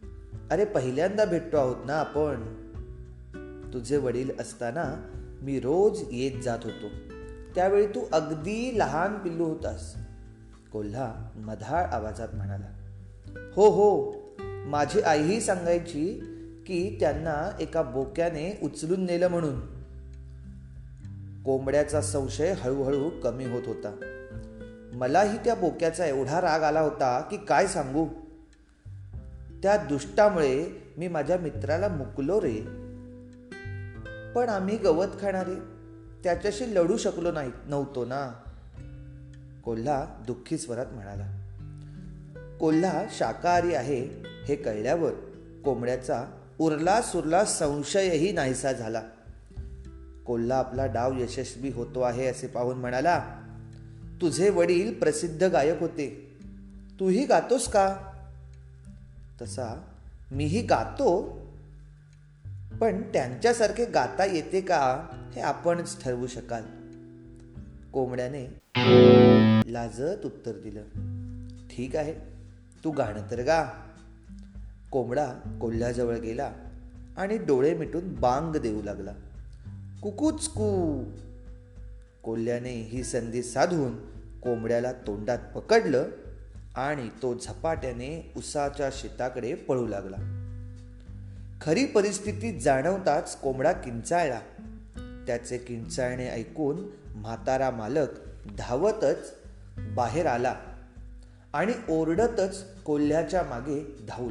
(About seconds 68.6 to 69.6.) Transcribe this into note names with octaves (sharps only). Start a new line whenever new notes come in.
B2
E2 A2 C#3 E3 B3 F#4